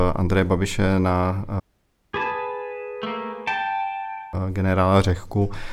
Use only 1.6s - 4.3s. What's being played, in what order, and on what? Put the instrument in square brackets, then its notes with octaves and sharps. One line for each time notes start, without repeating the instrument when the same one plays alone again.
[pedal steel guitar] G#4 B4 A5
[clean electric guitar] A3 A#3
[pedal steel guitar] G5 [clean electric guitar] A5